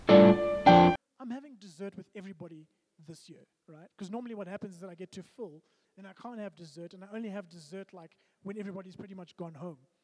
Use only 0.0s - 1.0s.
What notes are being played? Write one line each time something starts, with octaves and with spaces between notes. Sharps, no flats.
A2 G3 D4 F4 A4 D5
F2 F3 D4 G5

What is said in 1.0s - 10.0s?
I'm having dessert with everybody this year, right? Because normally what happens is that I get too full and I can't have dessert, and I only have dessert like when everybody's pretty much gone home.